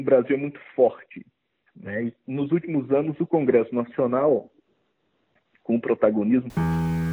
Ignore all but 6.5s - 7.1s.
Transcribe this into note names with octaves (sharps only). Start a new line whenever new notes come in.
E2